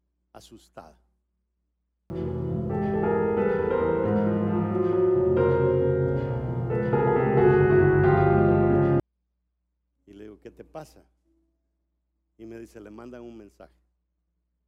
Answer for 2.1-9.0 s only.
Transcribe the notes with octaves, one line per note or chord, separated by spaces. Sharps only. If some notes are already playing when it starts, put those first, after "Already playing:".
Already playing: F1 E3 F#3
E3
G#1
G#3 G4 A4
E3 A4
G#4 A#4
E3
G3 A4 B4
E2
A#4 C5
E3
G#2
F3
F3
F#3
F#3
F1
C#3 A#4 C5
F#3
C#3
B1
B1
F3
C#2 A4 B4
C3 G#4 A#4
G#4
C#2 G4 A4
G1 F#4 G#4
F#2
E4 F#4
G1
F3 F4 G4
G#3
F3
C#3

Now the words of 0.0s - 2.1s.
asustada.